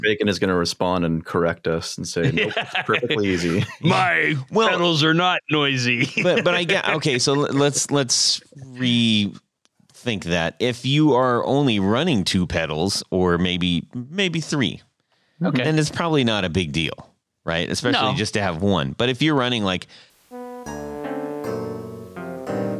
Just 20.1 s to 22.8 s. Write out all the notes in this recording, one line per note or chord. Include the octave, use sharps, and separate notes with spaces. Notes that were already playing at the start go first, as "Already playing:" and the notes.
B3
D2 D3 G#5 A#5
A3 C4 C#4
F#2 A#2 A3 C5
C3 F3
A#1 G2 D3 D#3 B3 C4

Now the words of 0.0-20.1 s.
Bacon is going to respond and correct us and say, "Nope, it's perfectly easy." My Well- pedals are not noisy. but but I get okay. So let's let's rethink that. If you are only running two pedals, or maybe maybe three, okay. then it's probably not a big deal, right? Especially No. just to have one. But if you're running like